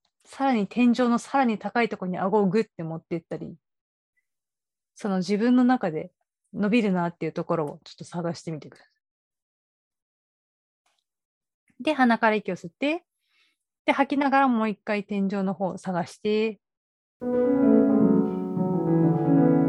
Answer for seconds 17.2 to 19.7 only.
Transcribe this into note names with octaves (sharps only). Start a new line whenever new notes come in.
B3
B3
C#4
C#4
A3
B3
A3
G#3
F#3
F#3
E3
E3
D3
E3
C#4
B3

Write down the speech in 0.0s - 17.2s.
さらに天井のさらに高いところに顎をグッて持っていったり、その自分の中で伸びるなっていうところをちょっと探してみてください。で、鼻から息を吸って、で、吐きながらもう一回天井の方を探して、